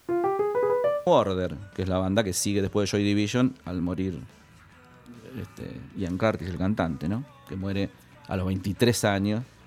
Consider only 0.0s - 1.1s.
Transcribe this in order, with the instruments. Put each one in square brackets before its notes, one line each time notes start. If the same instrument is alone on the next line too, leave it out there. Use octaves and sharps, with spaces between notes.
[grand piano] F4
G4
G#4
B4
G#4
B4
D5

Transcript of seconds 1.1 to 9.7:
Order, que es la banda que sigue después de Joy Division al morir este, Ian Curtis, el cantante, ¿no? Que muere a los 23 años,